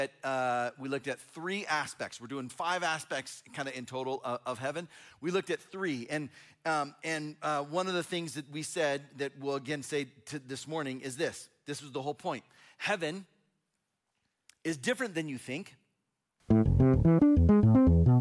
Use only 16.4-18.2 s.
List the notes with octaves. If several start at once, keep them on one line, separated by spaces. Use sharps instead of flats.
A2
F1
C3
D1
E3
D4
E2
G#3
A2
C4
E2
B2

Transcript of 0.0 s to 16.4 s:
at uh, we looked at three aspects. We're doing five aspects, kind of in total, of, of, heaven. We looked at three, and um, and uh, one of the things that we said that we'll again say this morning is this. This was the whole point. Heaven is different than you think,